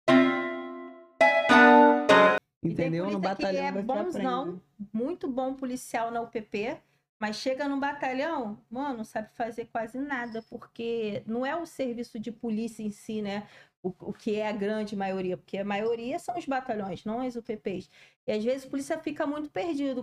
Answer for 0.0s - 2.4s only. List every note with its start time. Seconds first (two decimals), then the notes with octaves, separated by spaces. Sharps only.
0.08 C4 F4 E5
1.21 E5 G#5
1.49 B3 D4 A#4 F#5 A5
2.09 F#3 G#3 C#4 A4 C5 D#5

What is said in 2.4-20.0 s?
E tem entendeu? No batalhão é bonzão, muito bom policial na UPP, mas chega no batalhão, mano, não sabe fazer quase nada, porque não é o serviço de polícia em si, né? O, o que é a grande maioria, porque a maioria são os batalhões, não as UPPs. E às vezes o polícia fica muito perdido.